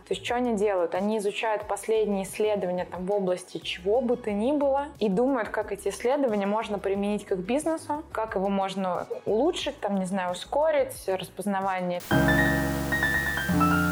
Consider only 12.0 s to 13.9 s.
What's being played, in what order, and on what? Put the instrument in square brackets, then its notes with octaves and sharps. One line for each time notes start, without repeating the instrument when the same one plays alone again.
[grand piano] C#2 C#3 E3 G6
A6
A#6
A6
A#6
A6
A#6
A6
G6
F2 D3
E6
F6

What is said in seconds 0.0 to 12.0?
То есть, что они делают? Они изучают последние исследования там в области чего бы то ни было и думают, как эти исследования можно применить к бизнесу, как его можно улучшить, там, не знаю, ускорить, распознавание